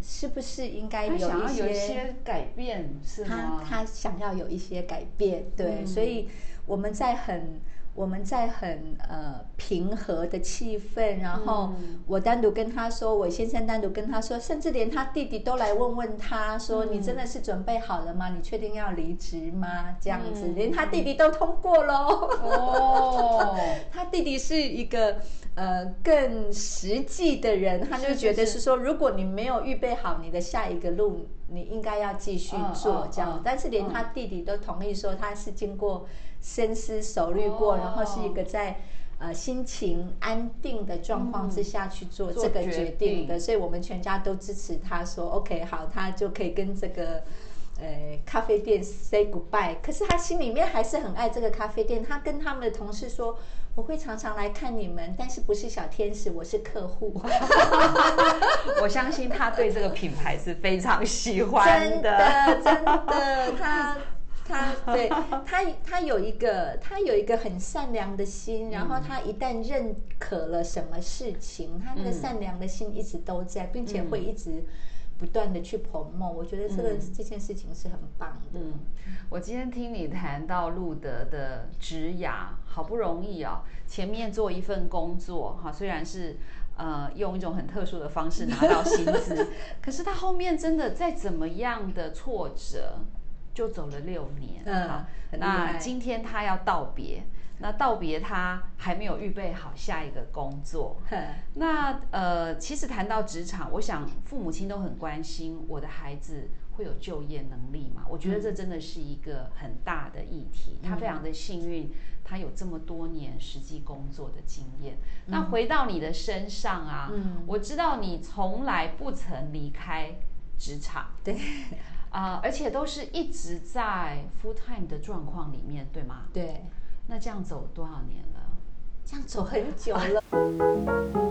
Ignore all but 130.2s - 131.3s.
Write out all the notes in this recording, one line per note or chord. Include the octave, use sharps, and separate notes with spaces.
E3 G#4 B4
G#4 B4
C#2
A#4 C#5
G3 G#4